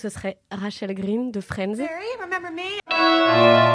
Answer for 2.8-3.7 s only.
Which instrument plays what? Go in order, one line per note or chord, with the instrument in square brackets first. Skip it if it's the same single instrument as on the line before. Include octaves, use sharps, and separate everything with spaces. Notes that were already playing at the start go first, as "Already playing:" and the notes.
[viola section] E4 C#5 F#5 [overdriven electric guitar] E5
[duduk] A#2 [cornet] F4 [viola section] D5 D#5 A5